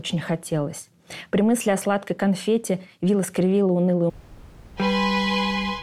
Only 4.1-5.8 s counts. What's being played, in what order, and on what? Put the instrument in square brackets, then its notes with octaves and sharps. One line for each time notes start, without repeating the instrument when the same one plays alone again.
[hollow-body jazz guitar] G3 [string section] B4 G#5 C6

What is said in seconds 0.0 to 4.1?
очень хотелось. При мысли о сладкой конфете Вилла скривила унылую